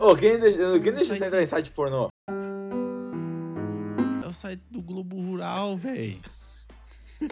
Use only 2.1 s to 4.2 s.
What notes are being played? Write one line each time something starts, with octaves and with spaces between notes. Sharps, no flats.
G3
B3
E3
G#2
C4